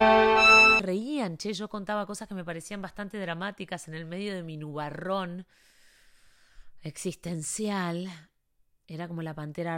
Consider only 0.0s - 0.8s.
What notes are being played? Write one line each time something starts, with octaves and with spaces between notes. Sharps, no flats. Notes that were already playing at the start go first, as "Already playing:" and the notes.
Already playing: A3 G4
E6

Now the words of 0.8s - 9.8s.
reían, che, yo contaba cosas que me parecían bastante dramáticas en el medio de mi nubarrón existencial. Era como la pantera